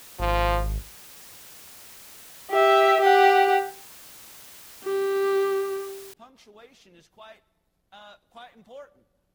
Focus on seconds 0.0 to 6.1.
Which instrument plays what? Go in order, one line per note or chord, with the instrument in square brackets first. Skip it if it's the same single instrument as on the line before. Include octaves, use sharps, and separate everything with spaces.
[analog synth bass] G#1 [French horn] F3
[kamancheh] G4 E5
G4 F#5
[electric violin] G4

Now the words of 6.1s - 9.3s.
punctuation is quite, uh, quite important.